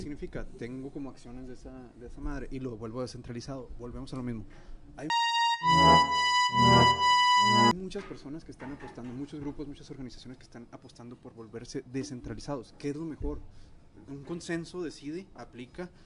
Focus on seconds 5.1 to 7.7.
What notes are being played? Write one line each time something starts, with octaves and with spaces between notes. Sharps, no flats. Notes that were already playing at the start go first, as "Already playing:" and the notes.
Already playing: A#5
D#2 C#3 E3 B5
B5
E2 B2 G3 A#3 B5
B5
A#2 G#3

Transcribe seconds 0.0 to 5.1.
significa? Tengo como acciones de esa, de esa madre y lo vuelvo descentralizado. Volvemos a lo mismo. Hay